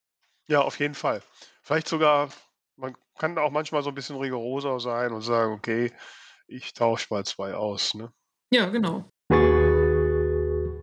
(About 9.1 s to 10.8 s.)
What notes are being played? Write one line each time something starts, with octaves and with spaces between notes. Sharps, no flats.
D#2 F#4 G#4 B4 C#6 A6